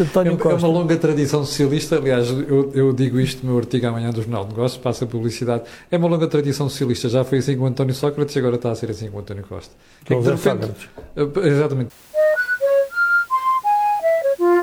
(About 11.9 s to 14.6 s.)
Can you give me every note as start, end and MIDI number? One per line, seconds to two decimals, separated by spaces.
12.14 12.36 75
12.36 12.52 90
12.62 12.81 73
12.91 13.20 89
13.31 13.57 84
13.64 13.97 80
14.01 14.20 76
14.22 14.33 73
14.38 14.58 65